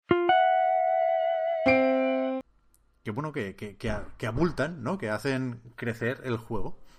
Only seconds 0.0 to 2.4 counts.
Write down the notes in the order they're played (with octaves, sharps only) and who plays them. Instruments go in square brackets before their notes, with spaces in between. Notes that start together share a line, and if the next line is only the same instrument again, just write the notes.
[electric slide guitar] F4
[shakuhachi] E5 [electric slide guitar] F#5
[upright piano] C4 C7 D7